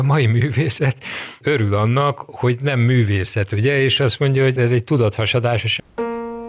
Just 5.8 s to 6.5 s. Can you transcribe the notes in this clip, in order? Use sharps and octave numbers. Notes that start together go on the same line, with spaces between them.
A#3